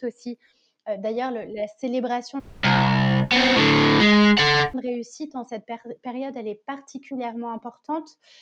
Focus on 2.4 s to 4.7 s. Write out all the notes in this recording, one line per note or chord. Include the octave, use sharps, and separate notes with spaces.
C2
B3 C4
A2 D3
G#3
A4 F#5